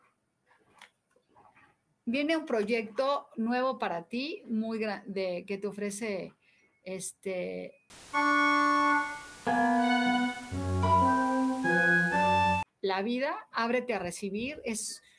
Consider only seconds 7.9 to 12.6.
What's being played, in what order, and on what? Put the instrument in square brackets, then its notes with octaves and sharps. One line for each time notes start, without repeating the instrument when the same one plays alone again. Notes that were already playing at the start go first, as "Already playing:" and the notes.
[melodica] D4 C#6
[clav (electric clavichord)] A#3 G#5 [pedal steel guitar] B3
[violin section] F#5
[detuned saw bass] F#2 [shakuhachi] C#4
[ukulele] A#4 E5 B5
[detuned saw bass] C4 [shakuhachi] G5
[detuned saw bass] F3 [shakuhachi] B4 [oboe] G#5
[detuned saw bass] F#2 [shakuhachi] D5 [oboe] A5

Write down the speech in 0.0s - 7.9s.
Viene un proyecto nuevo para ti, muy grande, que te ofrece este,